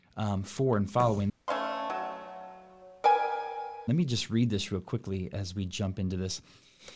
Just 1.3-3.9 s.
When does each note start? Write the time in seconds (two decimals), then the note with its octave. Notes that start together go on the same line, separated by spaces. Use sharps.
1.48 A3 C#4 F5 C6
1.90 F#3
3.04 A#4 B4 G5 G#5